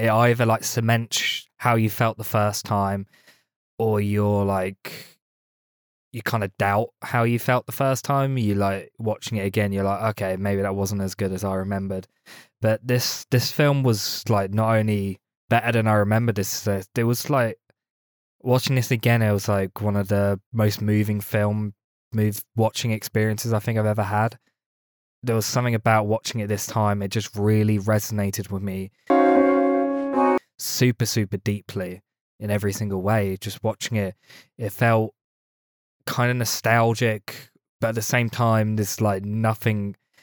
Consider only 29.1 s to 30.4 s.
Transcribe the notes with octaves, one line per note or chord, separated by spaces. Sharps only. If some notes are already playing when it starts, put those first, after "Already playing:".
Already playing: C#4 D#4 F#4 C5 F5
C#4
C4 D#4 F#4 C#5 G#5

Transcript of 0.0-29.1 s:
it either like cements how you felt the first time or you're like you kind of doubt how you felt the first time. You like watching it again, you're like, okay, maybe that wasn't as good as I remembered. But this this film was like not only better than I remembered this, it was like watching this again. It was like one of the most moving film move watching experiences I think I've ever had. There was something about watching it this time. It just really resonated with me